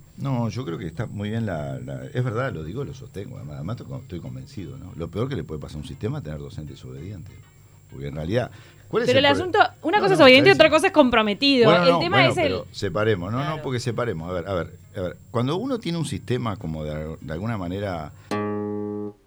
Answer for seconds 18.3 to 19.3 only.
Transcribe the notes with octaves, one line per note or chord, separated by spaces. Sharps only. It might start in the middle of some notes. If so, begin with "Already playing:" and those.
G#2